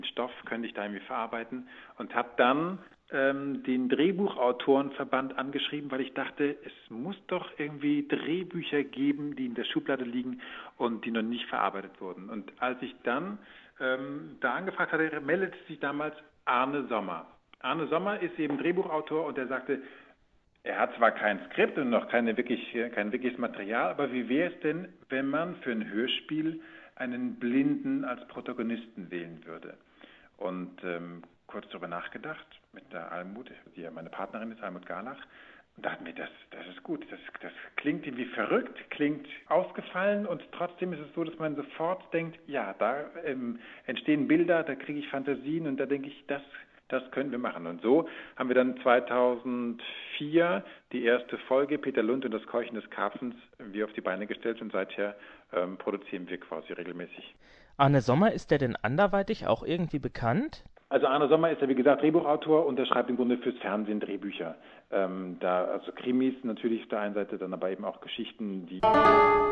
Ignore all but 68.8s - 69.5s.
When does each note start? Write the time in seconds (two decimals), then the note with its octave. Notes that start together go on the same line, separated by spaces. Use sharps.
68.83 A3
68.94 D4
69.05 G#4